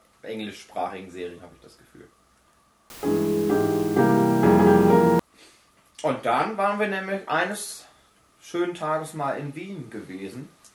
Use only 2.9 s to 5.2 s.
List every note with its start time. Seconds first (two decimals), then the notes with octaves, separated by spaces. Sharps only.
3.03 G2 E3 G#3 G#4
3.49 G#2 E3 G#3 G4
3.96 C3 E3 G3 A#3 G4
4.43 F2 E3 G3 A#3 G#4
4.59 G#4
4.66 G4
4.90 F2 E3 A#3 A#4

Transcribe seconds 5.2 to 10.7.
Und dann waren wir nämlich eines schönen Tages mal in Wien gewesen.